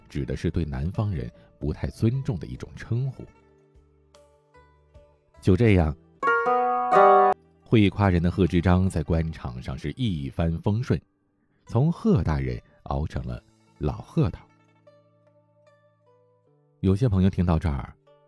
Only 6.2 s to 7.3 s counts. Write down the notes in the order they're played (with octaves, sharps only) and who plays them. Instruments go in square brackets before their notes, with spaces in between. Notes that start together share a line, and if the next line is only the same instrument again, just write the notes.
[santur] A#4 C#5
B3
G3 C#5 D#5 F#5